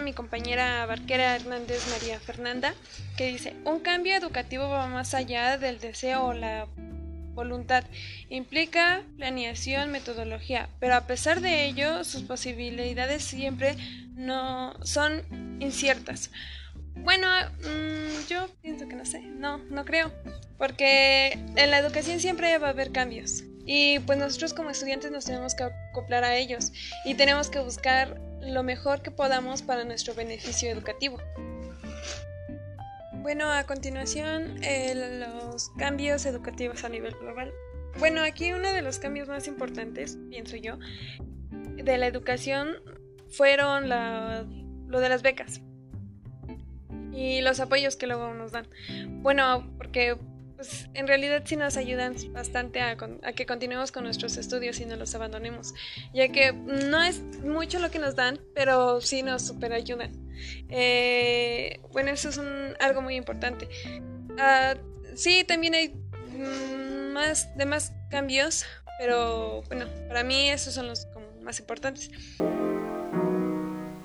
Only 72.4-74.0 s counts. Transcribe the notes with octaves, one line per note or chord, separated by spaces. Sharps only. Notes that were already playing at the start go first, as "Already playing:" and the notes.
Already playing: F3 A3 C4 D#4 G4
D#3 F#3 B3 D#4